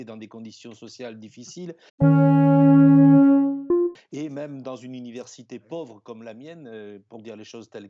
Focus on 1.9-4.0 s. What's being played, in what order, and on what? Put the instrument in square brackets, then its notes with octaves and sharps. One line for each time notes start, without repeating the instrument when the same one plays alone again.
[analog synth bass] D#3 [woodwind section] C#4
[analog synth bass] F4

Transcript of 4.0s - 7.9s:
et même dans une université pauvre comme la mienne, euh, pour dire les choses telles